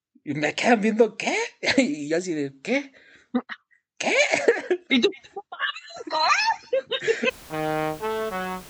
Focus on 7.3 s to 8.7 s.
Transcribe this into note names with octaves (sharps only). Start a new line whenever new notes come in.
D#3
A3
F#3